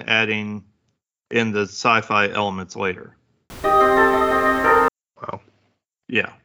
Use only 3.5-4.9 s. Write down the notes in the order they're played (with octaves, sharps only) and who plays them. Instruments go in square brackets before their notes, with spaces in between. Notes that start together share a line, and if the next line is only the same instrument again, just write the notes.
[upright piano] G4 [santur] D#5
[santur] C4
A4
D#5
C4
D#5
[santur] A4 [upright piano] A#4